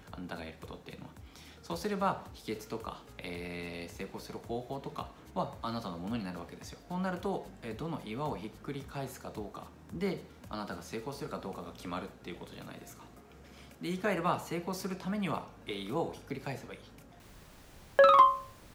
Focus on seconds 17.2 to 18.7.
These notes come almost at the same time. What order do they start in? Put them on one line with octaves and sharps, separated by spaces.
C#5 E6 D#6 C#6 C6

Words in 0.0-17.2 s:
あなたがやることっていうのは。そうすれば秘訣とか、えー、成功する方法とかはあなたのものになるわけですよ。こうなると、えどの岩をひっくり返すかどうかであなたが成功するかどうかが決まるっていうことじゃないですか。で言い換えれば成功するためには、え岩をひっくり返せばいい。